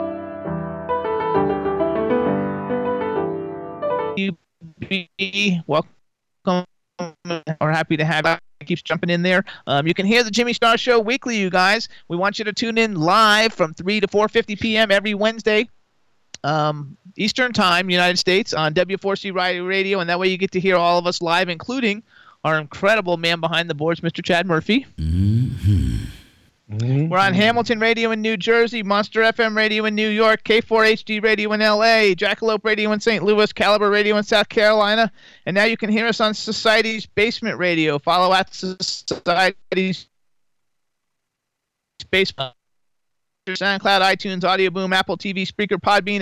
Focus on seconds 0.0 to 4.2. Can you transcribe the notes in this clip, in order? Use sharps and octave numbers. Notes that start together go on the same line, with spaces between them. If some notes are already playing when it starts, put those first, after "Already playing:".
Already playing: G2 G3 D4 E4
E2 E3 G3
B4
A4
A4
D2 D3 G3 G4
G4
G4
E4
A3
B3
G2 D3 G3
B3
B4
A4
G2 E3 G3 G4
D5
B4
A4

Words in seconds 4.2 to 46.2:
you, B. Welcome. We're happy to have you. Keeps jumping in there. Um, you can hear the Jimmy Star Show weekly, you guys. We want you to tune in live from 3 to 4:50 p.m. every Wednesday, um, Eastern Time, United States, on W4CY Radio Radio, and that way you get to hear all of us live, including our incredible man behind the boards, Mr. Chad Murphy. Mm-hmm. We're on mm-hmm. Hamilton Radio in New Jersey, Monster FM Radio in New York, K4HD Radio in LA, Jackalope Radio in St. Louis, Caliber Radio in South Carolina, and now you can hear us on Society's Basement Radio. Follow at Society's Basement. SoundCloud, iTunes, Audio Boom, Apple TV, Spreaker, Podbean,